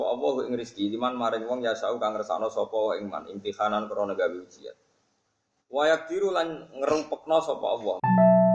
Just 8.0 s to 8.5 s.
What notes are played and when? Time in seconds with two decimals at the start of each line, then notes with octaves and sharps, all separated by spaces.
8.03 B2 F#3 A5
8.18 E5